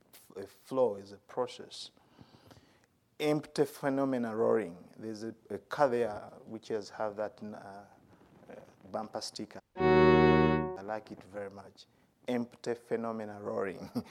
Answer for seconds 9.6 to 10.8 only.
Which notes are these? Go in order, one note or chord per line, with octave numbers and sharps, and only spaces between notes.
D#2 F#3 F#4